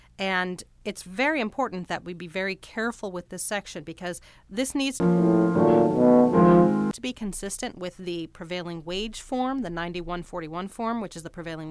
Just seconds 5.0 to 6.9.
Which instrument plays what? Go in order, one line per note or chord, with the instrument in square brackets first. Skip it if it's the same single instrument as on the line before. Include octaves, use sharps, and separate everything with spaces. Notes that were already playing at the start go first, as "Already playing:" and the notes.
Already playing: [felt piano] F3 A#3 C#4 F4
[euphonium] A2
[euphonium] A#2 [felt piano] D#3 F#3 A3 C#4
[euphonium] B2
[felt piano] D#3 G#3 C4 F4 A#4 [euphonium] F3